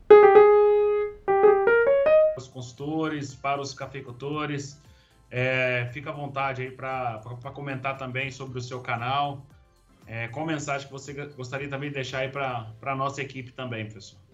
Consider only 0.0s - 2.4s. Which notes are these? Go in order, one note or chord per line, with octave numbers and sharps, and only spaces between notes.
G#4
G4
G#4
G4
G#4
G4
A#4
C#5
D#5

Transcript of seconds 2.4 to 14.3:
os consultores, para os cafeicultores? É, fica à vontade aí para comentar também sobre o seu canal. É, qual mensagem que você gostaria também de deixar aí para a nossa equipe também, professor?